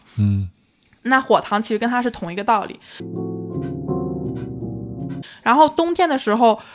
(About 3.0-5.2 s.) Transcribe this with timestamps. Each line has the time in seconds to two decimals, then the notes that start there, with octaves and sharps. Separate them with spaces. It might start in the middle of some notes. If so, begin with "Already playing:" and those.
Already playing: A2 F3 C4 F#4 A4
3.13 A2 F3 C4 F#4 A4
3.50 D#2 C#3 F#3 C4 F4
3.87 D#2 C#3 F#3 C4 F4
4.24 C2 A#2 F#3
4.61 C2 A#2 F#3
4.98 C#3 F3 C4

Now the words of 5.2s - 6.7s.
然后冬天的时候，